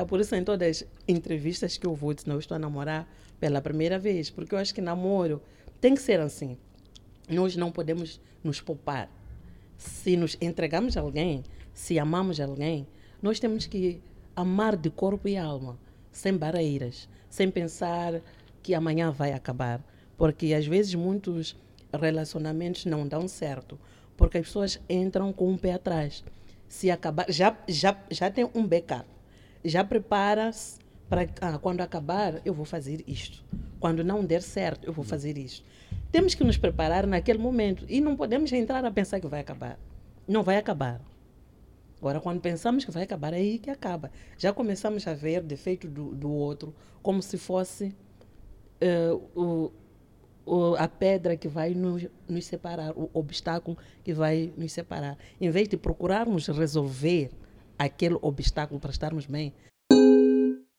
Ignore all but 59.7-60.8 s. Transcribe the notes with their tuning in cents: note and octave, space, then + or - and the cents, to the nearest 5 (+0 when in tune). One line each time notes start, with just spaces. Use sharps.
C4 -10 G#4 +0 B4 -35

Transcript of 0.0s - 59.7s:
Por isso, em todas as entrevistas que eu vou, dizer, não estou a namorar pela primeira vez, porque eu acho que namoro tem que ser assim. Nós não podemos nos poupar. Se nos entregamos a alguém, se amamos alguém, nós temos que amar de corpo e alma, sem barreiras, sem pensar que amanhã vai acabar. Porque às vezes muitos relacionamentos não dão certo, porque as pessoas entram com um pé atrás. Se acabar, já, já, já tem um backup, já prepara-se para ah, quando acabar eu vou fazer isto. Quando não der certo, eu vou fazer isto. Temos que nos preparar naquele momento e não podemos entrar a pensar que vai acabar. Não vai acabar. Agora, quando pensamos que vai acabar, é aí que acaba. Já começamos a ver defeito do, do outro como se fosse uh, o, o, a pedra que vai nos, nos separar, o obstáculo que vai nos separar. Em vez de procurarmos resolver aquele obstáculo para estarmos bem,